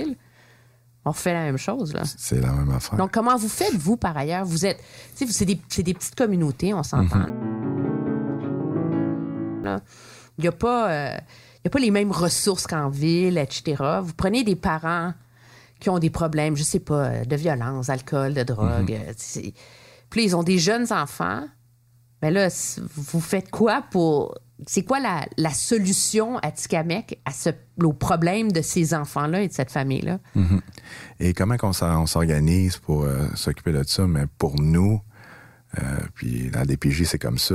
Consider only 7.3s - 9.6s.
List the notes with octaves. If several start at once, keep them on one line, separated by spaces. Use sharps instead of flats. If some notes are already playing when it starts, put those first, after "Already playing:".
Already playing: B2 A3
A2
C#3 F#3
C#3
D#3 A3
C#3 A3
A2 C#3
C#3
F#3
D#3
A2
E3
A2 C#4
A2
A2